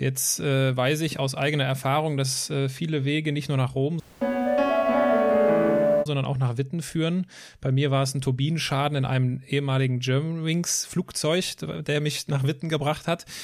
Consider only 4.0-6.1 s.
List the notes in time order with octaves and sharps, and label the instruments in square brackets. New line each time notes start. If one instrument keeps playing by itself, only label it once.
[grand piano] B3 [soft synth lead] C#5
[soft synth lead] D5
[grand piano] C#4
[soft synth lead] E5
[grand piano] B3 [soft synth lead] E5
[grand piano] C#4 [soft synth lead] D5
[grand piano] A3
G#3
E3
D3